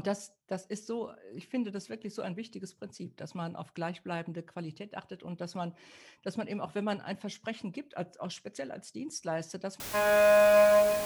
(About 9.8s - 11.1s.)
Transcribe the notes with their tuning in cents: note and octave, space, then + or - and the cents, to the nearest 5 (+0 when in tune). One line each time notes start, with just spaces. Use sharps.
G#3 +0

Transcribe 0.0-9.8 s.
Und das, das ist so, ich finde das wirklich so ein wichtiges Prinzip, dass man auf gleichbleibende Qualität achtet und dass man, dass man eben auch, wenn man ein Versprechen gibt, als, auch speziell als Dienstleister, dass